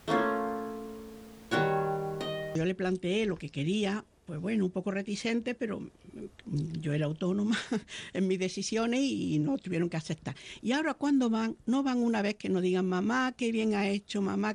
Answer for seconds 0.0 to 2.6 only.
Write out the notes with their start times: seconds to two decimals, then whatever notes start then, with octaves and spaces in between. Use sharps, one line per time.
0.08 A3 A#3 C#4 F4
1.51 D#3 G3 F#4 C#5
2.21 D#5